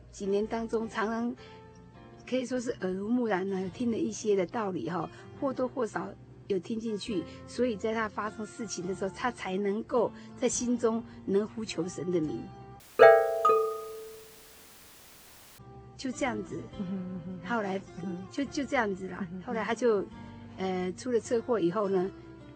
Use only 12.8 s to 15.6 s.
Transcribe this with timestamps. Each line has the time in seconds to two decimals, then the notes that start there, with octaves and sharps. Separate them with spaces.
12.99 A4 A#4 C5 D5 E5 G5
13.45 A4 D#6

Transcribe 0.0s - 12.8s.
几年当中，常常可以说是耳濡目染呢，听了一些的道理哈，或多或少有听进去，所以在他发生事情的时候，他才能够在心中能呼求神的名。